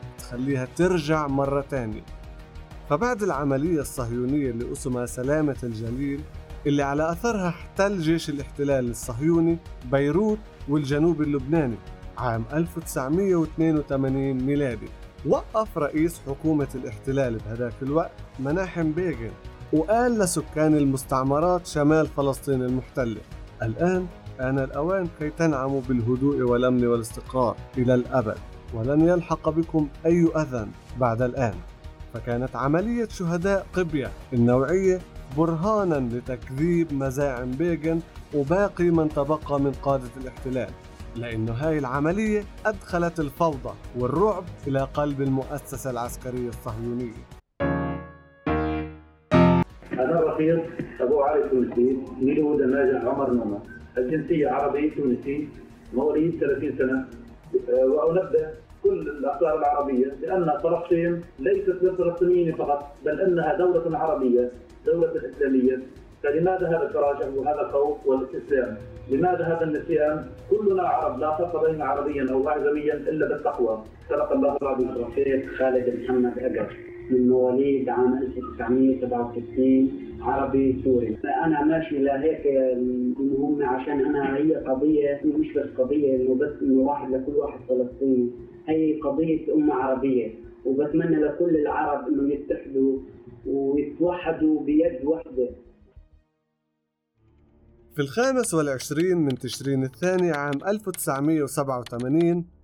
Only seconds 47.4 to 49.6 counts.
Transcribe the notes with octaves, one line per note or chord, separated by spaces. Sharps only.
D#2 C#3 F3 C#5
D#2 D#3
F2 C3 F3 D#5